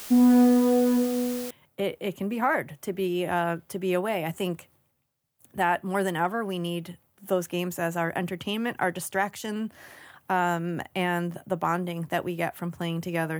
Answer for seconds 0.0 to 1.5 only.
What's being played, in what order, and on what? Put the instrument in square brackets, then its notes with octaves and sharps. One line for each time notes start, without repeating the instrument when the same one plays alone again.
[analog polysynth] B3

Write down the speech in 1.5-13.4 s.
it, it can be hard to be uh, to be away. I think that more than ever we need those games as our entertainment, our distraction, um, and the bonding that we get from playing together.